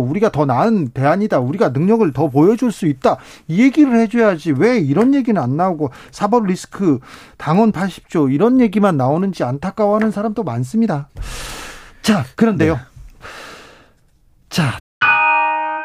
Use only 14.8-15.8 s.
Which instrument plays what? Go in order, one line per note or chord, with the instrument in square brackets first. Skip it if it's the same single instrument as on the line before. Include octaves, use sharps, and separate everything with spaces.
[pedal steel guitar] D#4 G#5 D6 D#6 F#6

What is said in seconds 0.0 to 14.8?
우리가 더 나은 대안이다. 우리가 능력을 더 보여줄 수 있다. 이 얘기를 해줘야지 왜 이런 얘기는 안 나오고 사법 리스크 당원 80조 이런 얘기만 나오는지 안타까워하는 사람도 많습니다. 자, 그런데요. 네. 자,